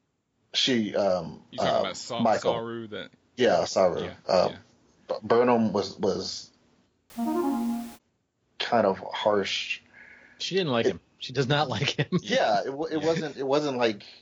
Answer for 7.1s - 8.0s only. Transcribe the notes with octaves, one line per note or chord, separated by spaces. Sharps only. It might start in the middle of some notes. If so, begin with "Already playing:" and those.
A#3
D#4
F4
C#4
A#3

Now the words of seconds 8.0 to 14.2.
kind of harsh. She didn't like him. She does not like him. Yeah, it, it wasn't it wasn't like